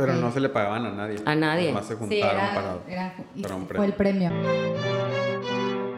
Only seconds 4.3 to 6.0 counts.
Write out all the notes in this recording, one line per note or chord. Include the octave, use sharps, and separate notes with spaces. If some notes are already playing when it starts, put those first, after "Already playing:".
Already playing: A2 E3 G3
C5
B2 G3 D5
C#5
B2 G3 B4